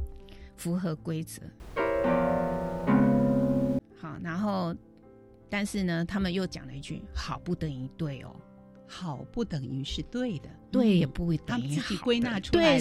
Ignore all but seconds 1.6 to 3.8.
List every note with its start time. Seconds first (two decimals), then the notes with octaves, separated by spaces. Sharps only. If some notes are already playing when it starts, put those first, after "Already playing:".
1.76 E4 G4 A#4 C5 C#5
2.04 E2 F3 D5
2.87 C#3 G#3 B3 C4 F4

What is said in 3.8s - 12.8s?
好，然后但是呢，他们又讲了一句：好不等于对哦，好不等于是对的，对也不会等于自己归纳出来的。